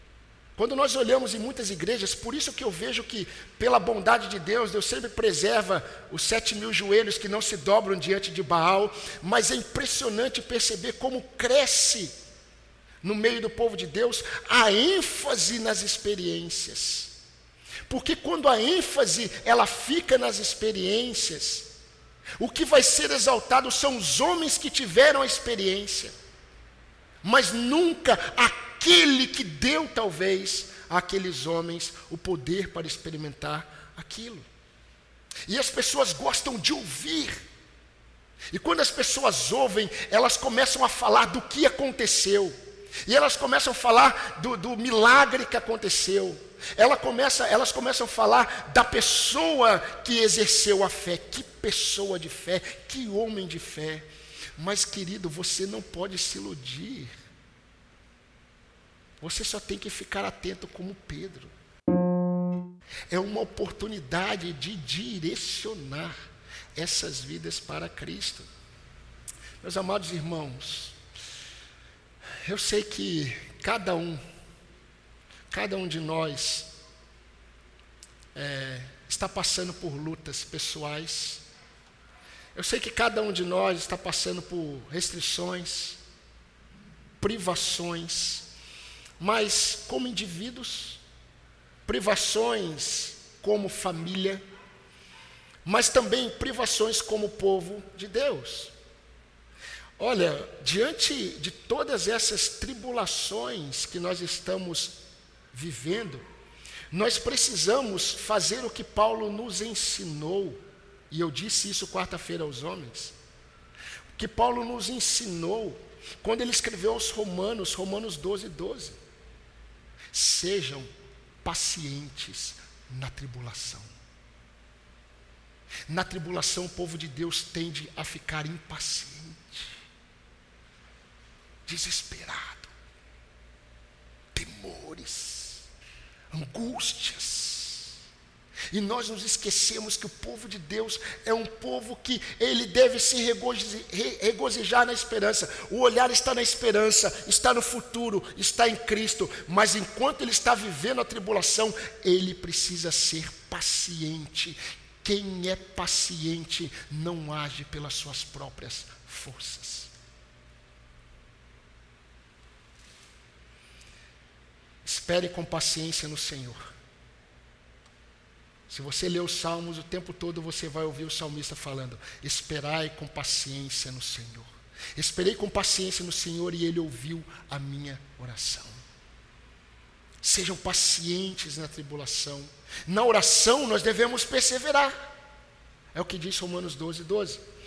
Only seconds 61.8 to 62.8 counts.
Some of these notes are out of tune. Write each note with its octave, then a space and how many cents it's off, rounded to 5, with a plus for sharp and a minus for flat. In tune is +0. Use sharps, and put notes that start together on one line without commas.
F3 +35